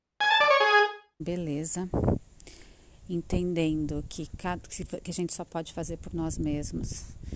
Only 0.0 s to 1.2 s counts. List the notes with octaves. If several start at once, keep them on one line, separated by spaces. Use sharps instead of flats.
G#5
A5
D5
C#5
G#4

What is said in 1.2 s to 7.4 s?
beleza, entendendo que, cada, que a gente só pode fazer por nós mesmos.